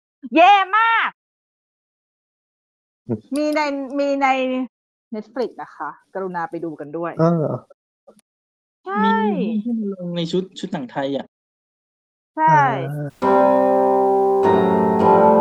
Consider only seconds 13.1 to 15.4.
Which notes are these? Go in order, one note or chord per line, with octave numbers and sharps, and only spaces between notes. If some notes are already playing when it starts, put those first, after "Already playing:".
C3 G3
F#2 A2 A#5
A2 F3 G3